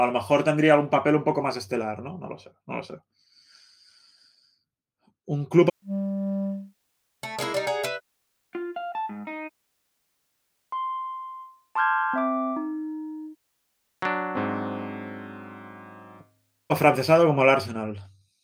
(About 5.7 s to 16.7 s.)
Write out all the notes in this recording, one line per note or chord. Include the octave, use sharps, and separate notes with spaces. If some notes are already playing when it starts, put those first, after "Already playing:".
G3
A3
G#3 A#3 D#4 E4
G3 D#4
G#4 F#5 A#5
B4 E5
F4
F5
A5
G#2
D#4
C6
A5 C6 D6 F6 G6 G#6
C4 E5 D6
D#4
F#3 D4
G#2 C4